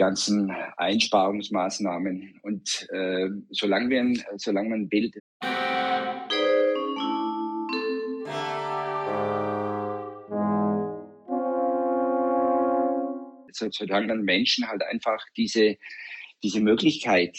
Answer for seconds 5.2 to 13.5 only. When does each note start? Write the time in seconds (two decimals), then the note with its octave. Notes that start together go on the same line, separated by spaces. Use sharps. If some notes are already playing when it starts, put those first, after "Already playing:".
5.43 A3 C4 F#4 G4 F#5 G5
6.30 D#4 G#4 B4 C5 D5
6.76 C#4
6.96 A3 D4 E4
7.69 C4 A4
8.25 D3 A3 A#3 G4
9.07 G#2
10.29 E2 G#2 G#3
11.27 C4 C#4 F4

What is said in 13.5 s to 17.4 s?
solange man Menschen halt einfach diese diese Möglichkeit